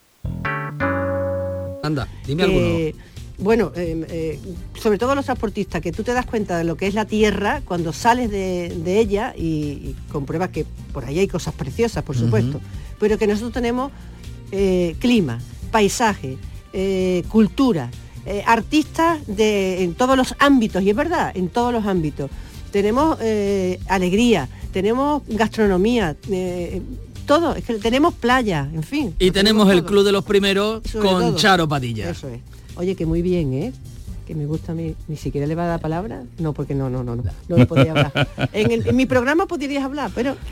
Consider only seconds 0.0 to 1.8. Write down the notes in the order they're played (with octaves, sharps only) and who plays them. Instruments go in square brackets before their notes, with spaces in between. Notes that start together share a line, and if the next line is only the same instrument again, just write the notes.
[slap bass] E1
[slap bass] D3 [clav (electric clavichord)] A3 C#4 G4
[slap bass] F#2 [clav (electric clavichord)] E3 G#3 D4 [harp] C#4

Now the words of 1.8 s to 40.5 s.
Anda, dime alguno bueno, eh, eh, sobre todo los transportistas, que tú te das cuenta de lo que es la tierra cuando sales de, ella y, compruebas que por ahí hay cosas preciosas, por supuesto, pero que nosotros tenemos eh, clima, paisaje, cultura, artistas de, en todos los ámbitos, y es verdad, en todos los ámbitos. Tenemos alegría, tenemos gastronomía, todo, es que tenemos playa, en fin. Y tenemos el Club de los Primeros con Charo Padilla. Eso es. Oye, que muy bien, ¿eh? Que me gusta a mí, ni siquiera le va a dar palabra, no, porque no, no, no, no, no podía hablar. En, mi programa podrías hablar, pero...